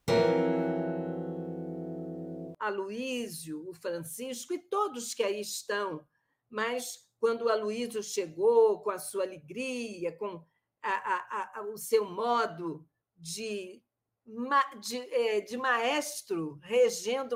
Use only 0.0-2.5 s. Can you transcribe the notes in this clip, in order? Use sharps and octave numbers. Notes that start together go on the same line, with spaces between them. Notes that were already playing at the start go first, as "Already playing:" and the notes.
F2 E3 F#3 C4 A#4